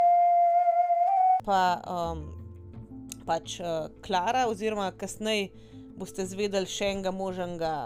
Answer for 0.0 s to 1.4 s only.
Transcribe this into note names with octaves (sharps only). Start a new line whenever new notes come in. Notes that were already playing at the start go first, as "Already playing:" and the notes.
Already playing: F5
G5
F#5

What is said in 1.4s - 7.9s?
pa um, pač uh, Klara, oziroma kasneje boste zvedeli še enega možnega